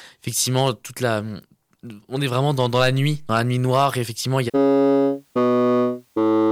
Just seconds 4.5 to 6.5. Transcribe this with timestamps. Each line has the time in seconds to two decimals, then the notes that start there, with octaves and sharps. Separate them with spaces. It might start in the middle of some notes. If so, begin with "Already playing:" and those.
4.54 C#3
5.36 B2
6.17 A2